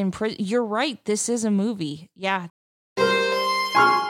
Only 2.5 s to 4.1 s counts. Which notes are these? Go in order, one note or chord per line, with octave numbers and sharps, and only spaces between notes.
G3 A#4 C5
C6
G#5 C#6 F6